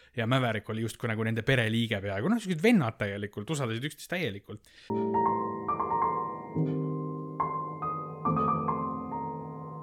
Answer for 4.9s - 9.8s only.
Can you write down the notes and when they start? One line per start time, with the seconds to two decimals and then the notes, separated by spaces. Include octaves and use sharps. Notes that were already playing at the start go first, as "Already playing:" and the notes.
Already playing: A2 G3 D4 A#5
5.14 A#5
5.26 C6
5.68 D6
5.80 C6
5.90 A#5
6.02 C6
6.54 D#3 G3 C4 D#4
7.40 C6
7.82 D#6
8.25 F2 D#3 A3 C4 D6
8.36 D#6
8.48 D6
8.68 C6
9.11 A#5